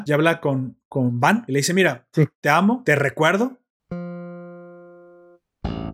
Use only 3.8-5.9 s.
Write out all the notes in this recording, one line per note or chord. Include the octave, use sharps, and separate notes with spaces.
F3
A1 E2 G2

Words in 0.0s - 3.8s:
Y habla con, con Van y le dice, mira, te amo, te recuerdo,